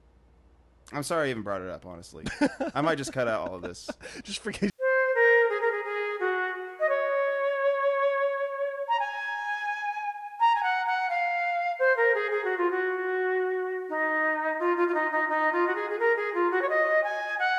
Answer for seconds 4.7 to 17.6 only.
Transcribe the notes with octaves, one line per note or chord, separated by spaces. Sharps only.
C5
A#4
G#4
A#4
G#4
G#4
F#4
D#5
C#5
A#5
G#5
A#5
G#5
F#5
F#5
F5
C5
A#4
G#4
G#4
F#4
F4
F#4
D#4
F4
F4
F4
D#4
D#4
D#4
F4
F#4
G#4
G#4
A#4
G#4
F4
F#4
C#5
D#5
G#5
F#5